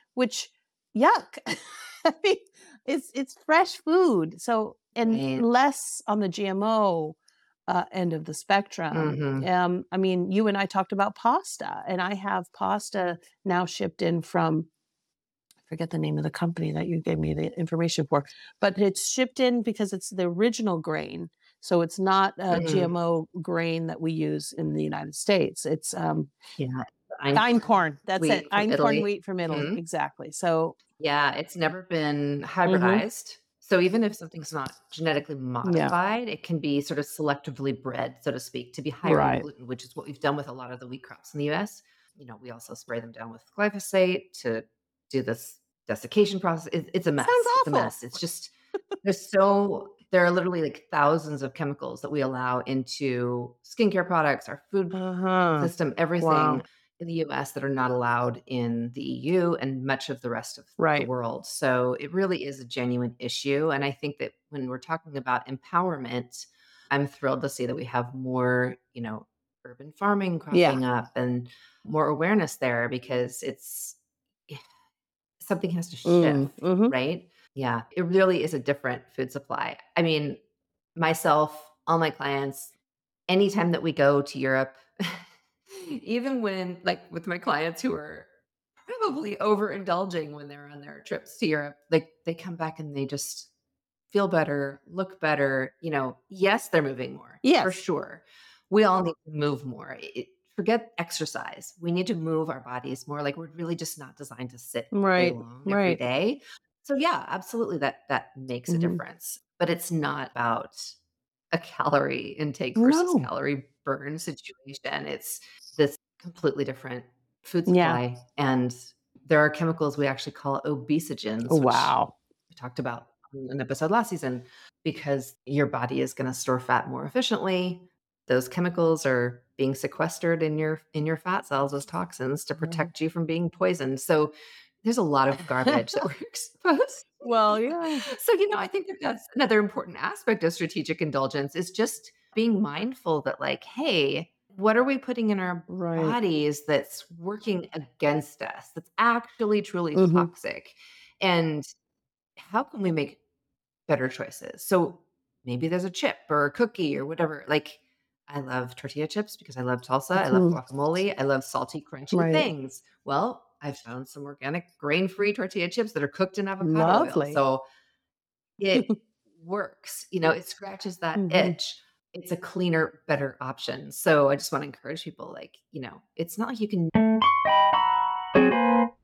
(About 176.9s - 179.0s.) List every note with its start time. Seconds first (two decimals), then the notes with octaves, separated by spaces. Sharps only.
176.95 A3
177.22 C6 C#6
177.45 D#5 G5 B5
177.73 F#5 A#5 B5 C#6 E6
178.35 F#3 C4 F#4 G#4 C#5
178.51 A#3 B4 C5 G#5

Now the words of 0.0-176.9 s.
which yuck i mean it's it's fresh food so and less on the gmo uh, end of the spectrum Mhm. um i mean you and i talked about pasta and i have pasta now shipped in from I forget the name of the company that you gave me the information for but it's shipped in because it's the original grain so it's not a Mhm. gmo grain that we use in the united states it's um Yeah. einkorn that's wheat it einkorn wheat from italy Mhm. exactly so Yeah, it's never been Mm-hmm. hybridized. So even if something's not genetically modified, it can be sort of selectively bred, so to speak, to be higher Right. in gluten, which is what we've done with a lot of the wheat crops in the US. You know, we also spray them down with glyphosate to do this desiccation process. It, it's a mess. Sounds It's a awful. mess. It's just there's so there are literally like thousands of chemicals that we allow into skincare products, our food uh-huh. system, everything Wow. in the US that are not allowed in the EU and much of the rest of Right. the world. So it really is a genuine issue. And I think that when we're talking about empowerment, I'm thrilled to see that we have more, you know, urban farming Yeah. cropping up and more awareness there because it's something has to shift Mm, mhm. right? Yeah, it really is a different food supply. I mean, myself, all my clients, anytime that we go to Europe, even when like with my clients who are probably overindulging when they're on their trips to Europe, like they come back and they just feel better, look better. You know, yes, they're moving more. Yes. For sure. We all need to move more. It, forget exercise. We need to move our bodies more. Like we're really just not designed to sit Right, long right. day. So yeah, absolutely that that makes a Mhm. difference. But it's not about a calorie intake versus No. calorie burn situation. It's this completely different food Yeah. supply. And there are chemicals we actually call obesogens. Oh, wow. we talked about an episode last season because your body is going to store fat more efficiently. Those chemicals are being sequestered in your in your fat cells as toxins to Mhm. protect you from being poisoned. So there's a lot of garbage that we're exposed. Well, yeah. So you know, I think that that's another important aspect of strategic indulgence is just being mindful that like, hey, what are we putting in our Right. bodies that's working against us? That's actually truly Mhm. toxic, and how can we make better choices? So maybe there's a chip or a cookie or whatever. Like I love tortilla chips because I love salsa. I love Mhm. guacamole. I love salty, crunchy Right. things. Well, I found some organic grain-free tortilla chips that are cooked in avocado Lovely. oil. So it works. You know, it scratches that Mhm. itch. It's a cleaner, better option. So I just want to encourage people like, you know, it's not like you can